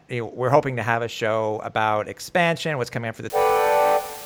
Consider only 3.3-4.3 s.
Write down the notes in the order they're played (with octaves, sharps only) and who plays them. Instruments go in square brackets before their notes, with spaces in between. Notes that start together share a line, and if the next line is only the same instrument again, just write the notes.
[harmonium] A4 B4 D5 F#5 G5